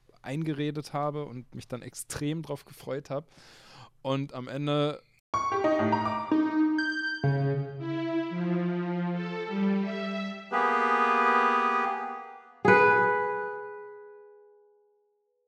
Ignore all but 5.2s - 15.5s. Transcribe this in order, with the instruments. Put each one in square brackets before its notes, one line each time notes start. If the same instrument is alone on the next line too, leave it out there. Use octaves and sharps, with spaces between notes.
[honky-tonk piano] C#6
G4
D#4
A2
A#5
D6
[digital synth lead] D#4
G6
C#3
[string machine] E4
F3
A4
G3
E5
[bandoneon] A#3 B3 G4 G#4 B4
[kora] G#4 B4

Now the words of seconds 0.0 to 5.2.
eingeredet habe und mich dann extrem drauf gefreut habe. Und am Ende